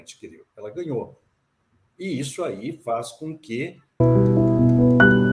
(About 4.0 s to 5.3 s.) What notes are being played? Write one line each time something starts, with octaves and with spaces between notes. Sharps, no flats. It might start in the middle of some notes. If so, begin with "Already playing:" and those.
Already playing: B2 B3 E4
G3
E4
B2
B3
G3 F#6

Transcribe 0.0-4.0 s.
Adquiriu, ela ganhou. E isso aí faz com que